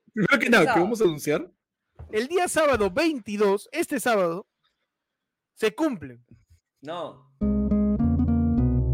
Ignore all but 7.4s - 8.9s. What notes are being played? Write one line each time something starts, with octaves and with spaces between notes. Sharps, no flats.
C2 C3 G#3
G#3
E2 C#3 A#3
B3
A#3
C2 B2 B3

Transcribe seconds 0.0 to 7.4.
Primero que nada, ¿qué vamos a anunciar? el día sábado 22, este sábado, se cumplen. No.